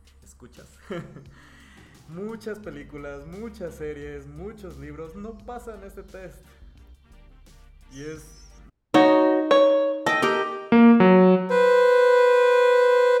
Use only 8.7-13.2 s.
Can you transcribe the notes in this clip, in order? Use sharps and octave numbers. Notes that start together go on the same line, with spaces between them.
D#4 F#4 C#5
C#5
A4 D#5 G5
G4 A#4 D#5
A#3
F#3
B4 C5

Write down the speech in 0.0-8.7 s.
escuchas. muchas películas, muchas series, muchos libros no pasan este test. Y es